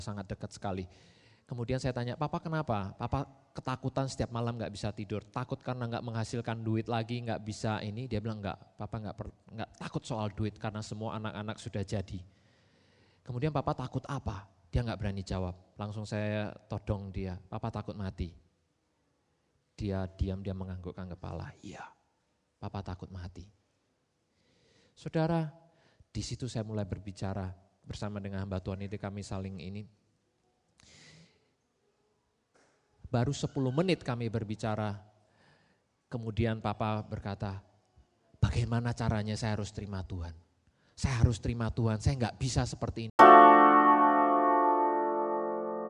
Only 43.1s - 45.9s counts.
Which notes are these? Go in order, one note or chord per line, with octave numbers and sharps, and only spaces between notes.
F3 A3 D4 F#4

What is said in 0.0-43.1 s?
sangat dekat sekali. Kemudian saya tanya, papa kenapa? Papa ketakutan setiap malam nggak bisa tidur, takut karena nggak menghasilkan duit lagi, nggak bisa ini. Dia bilang nggak, papa nggak nggak takut soal duit karena semua anak-anak sudah jadi. Kemudian papa takut apa? Dia nggak berani jawab. Langsung saya todong dia, papa takut mati. Dia diam, dia menganggukkan kepala. Iya, papa takut mati. Saudara, di situ saya mulai berbicara bersama dengan hamba Tuhan itu kami saling ini Baru 10 menit kami berbicara. Kemudian papa berkata, bagaimana caranya saya harus terima Tuhan? Saya harus terima Tuhan, saya nggak bisa seperti